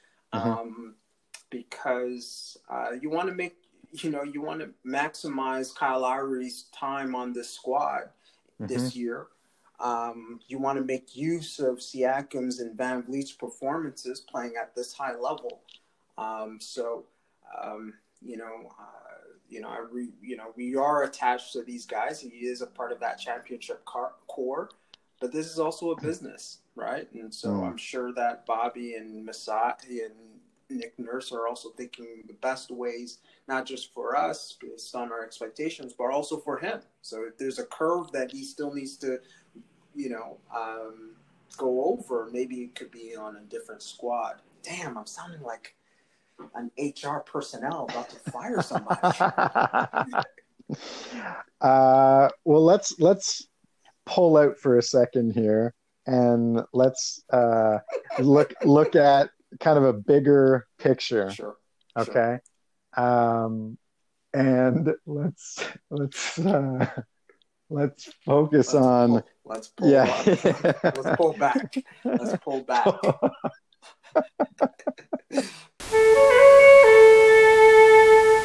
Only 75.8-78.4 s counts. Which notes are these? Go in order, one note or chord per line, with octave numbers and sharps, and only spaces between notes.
A4
C#5
B4
C#5
C#5
A4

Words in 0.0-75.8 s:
Mm-hmm. um, because uh, you want to make you know you want to maximize Kyle Lowry's time on this squad mm-hmm. this year. Um, you want to make use of Siakam's and VanVleet's performances playing at this high level. Um, so, um, you know, uh, you know, I re, you know, we are attached to these guys. He is a part of that championship car- core, but this is also a business, right? And so mm. I'm sure that Bobby and Masai and Nick Nurse are also thinking the best ways, not just for us based on our expectations, but also for him. So if there's a curve that he still needs to you know, um, go over, maybe it could be on a different squad. Damn, I'm sounding like an HR personnel about to fire somebody. uh, well, let's let's pull out for a second here and let's uh, look look at kind of a bigger picture. Sure. Okay. Sure. Um, and let's let's uh, let's focus let's on. Pull, let's pull. Yeah. let's pull back. Let's pull back. let's